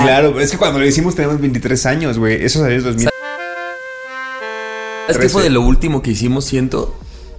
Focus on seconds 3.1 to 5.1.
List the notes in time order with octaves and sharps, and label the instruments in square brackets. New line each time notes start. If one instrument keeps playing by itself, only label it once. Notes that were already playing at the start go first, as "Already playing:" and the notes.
Already playing: [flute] C5
[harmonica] D4
F4
F4
C4
A3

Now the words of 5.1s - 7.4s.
¿Sabes qué fue de lo último que hicimos, siento?